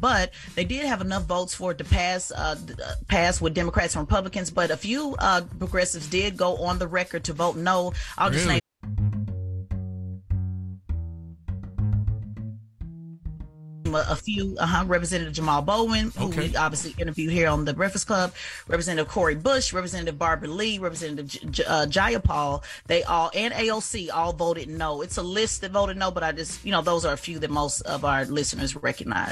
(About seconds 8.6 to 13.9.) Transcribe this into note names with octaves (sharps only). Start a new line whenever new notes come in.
G#2
G#2
G#2
F#2
F#2
F#2
E2
F#2
F#2
G#2
G#2
A2
G#2
A2
E3
D#3
D#3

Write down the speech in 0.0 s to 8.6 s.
But they did have enough votes for it to pass uh, uh, pass with Democrats and Republicans. But a few uh, progressives did go on the record to vote no. I'll just Really?